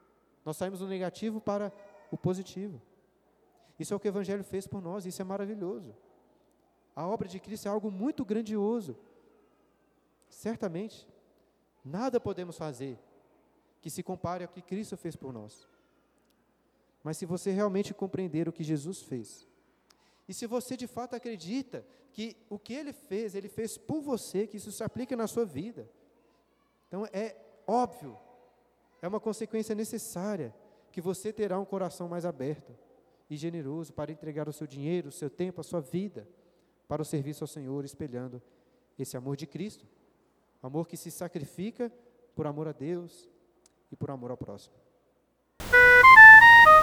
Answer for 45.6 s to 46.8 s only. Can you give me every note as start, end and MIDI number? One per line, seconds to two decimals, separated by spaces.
45.73 46.03 71
46.03 46.15 84
46.16 46.38 81
46.41 46.61 82
46.66 46.79 75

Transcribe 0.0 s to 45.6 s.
Nós saímos do negativo para o positivo. Isso é o que o Evangelho fez por nós, isso é maravilhoso. A obra de Cristo é algo muito grandioso. Certamente, nada podemos fazer que se compare ao que Cristo fez por nós. Mas se você realmente compreender o que Jesus fez, e se você de fato acredita que o que ele fez, ele fez por você, que isso se aplica na sua vida. Então é óbvio, é uma consequência necessária que você terá um coração mais aberto e generoso para entregar o seu dinheiro, o seu tempo, a sua vida para o serviço ao Senhor, espelhando esse amor de Cristo. Amor que se sacrifica por amor a Deus e por amor ao próximo.